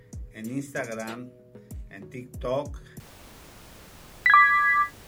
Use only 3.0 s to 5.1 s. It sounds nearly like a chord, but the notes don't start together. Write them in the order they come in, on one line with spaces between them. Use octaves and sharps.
B6 G#6 D6